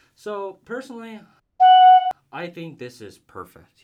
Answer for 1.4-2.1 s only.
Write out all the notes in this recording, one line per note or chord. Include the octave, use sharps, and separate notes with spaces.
F#5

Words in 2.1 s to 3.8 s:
I think this is perfect.